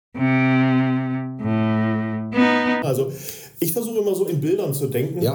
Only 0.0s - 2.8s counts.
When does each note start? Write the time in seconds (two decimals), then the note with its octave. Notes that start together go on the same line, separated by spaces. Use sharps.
0.17 C3
1.41 A2
2.33 B3 D#4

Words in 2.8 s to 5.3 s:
Also ich versuche immer so in Bildern zu denken, ja.